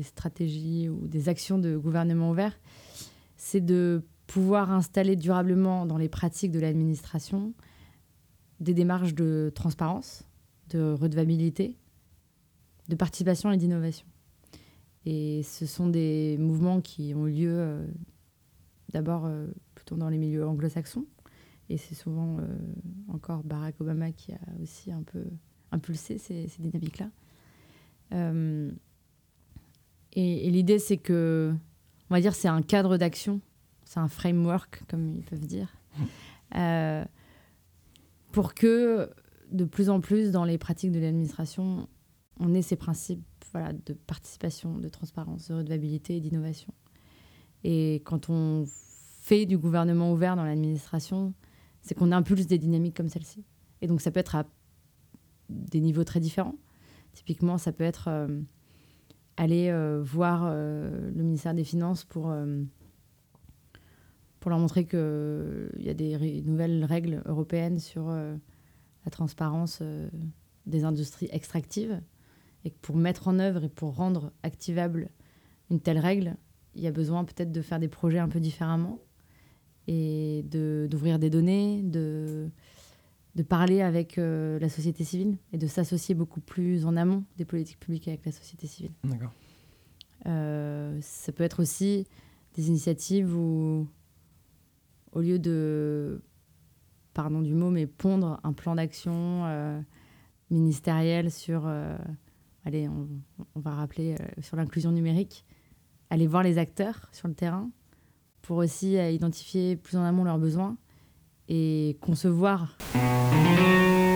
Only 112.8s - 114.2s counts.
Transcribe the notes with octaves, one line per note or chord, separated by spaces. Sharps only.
B2
D#3
F3
F#3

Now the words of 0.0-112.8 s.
stratégies ou des actions de gouvernement ouvert, c'est de pouvoir installer durablement dans les pratiques de l'administration des démarches de transparence, de redevabilité, de participation et d'innovation. Et ce sont des mouvements qui ont lieu euh, d'abord euh, plutôt dans les milieux anglo-saxons, et c'est souvent euh, encore Barack Obama qui a aussi un peu impulsé ces, dynamiques-là. Euh, et, l'idée, c'est que, on va dire, c'est un cadre d'action, c'est un framework, comme ils peuvent dire, pour que de plus en plus dans les pratiques de l'administration, on ait ces principes voilà, de participation, de transparence, de redevabilité et d'innovation. Et quand on fait du gouvernement ouvert dans l'administration, c'est qu'on impulse des dynamiques comme celle-ci. Et donc ça peut être à des niveaux très différents. Typiquement, ça peut être euh, aller euh, voir euh, le ministère des Finances pour, pour leur montrer qu'il y a des nouvelles règles européennes sur la transparence des industries extractives et que pour mettre en œuvre et pour rendre activable une telle règle, il y a besoin peut-être de faire des projets un peu différemment et d'ouvrir des données, de, de parler avec euh, la société civile et de s'associer beaucoup plus en amont des politiques publiques avec la société civile. D'accord. Euh, ça peut être aussi des initiatives où, au lieu de, pardon du mot, mais pondre un plan d'action euh, ministériel sur, allez, on, on, va rappeler, sur l'inclusion numérique, aller voir les acteurs sur le terrain pour aussi identifier plus en amont leurs besoins et concevoir